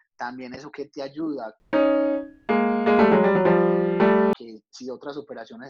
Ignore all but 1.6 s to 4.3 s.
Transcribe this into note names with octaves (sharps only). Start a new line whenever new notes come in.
C#4 D#4
G#3 A#3
G#3 A#3
G3 A3
F#3 G#3
G3
F#3
F3 G3
G3 A3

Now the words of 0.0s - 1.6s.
también eso que te ayuda,